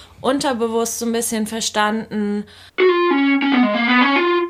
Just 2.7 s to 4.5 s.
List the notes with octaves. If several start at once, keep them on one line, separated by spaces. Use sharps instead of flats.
F#4
F4
C#4
C#4
B3
G#3
A#3
B3
C#4
F4